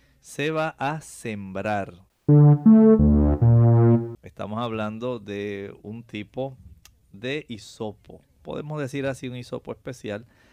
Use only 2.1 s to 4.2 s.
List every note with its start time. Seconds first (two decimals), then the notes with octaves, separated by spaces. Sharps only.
2.28 D3
2.66 A3
2.99 D2
3.42 A#2